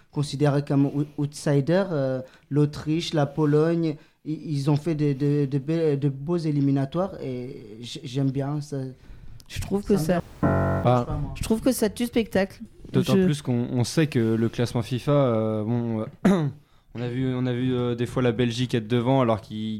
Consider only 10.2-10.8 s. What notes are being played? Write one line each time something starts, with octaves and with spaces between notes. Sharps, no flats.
F#1